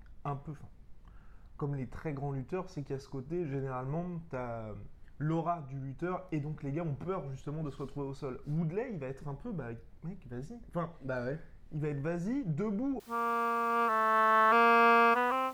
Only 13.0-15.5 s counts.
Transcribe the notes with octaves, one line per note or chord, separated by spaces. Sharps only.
A#3
A3
A#3
B3
C4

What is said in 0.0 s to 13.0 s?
un peu, comme les très grands lutteurs, c'est qu'à ce côté, généralement, tu as l'aura du lutteur et donc les gars ont peur justement de se retrouver au sol. Woodley, il va être un peu, bah, mec, vas-y. Enfin, Bah ouais. il va être vas-y, debout.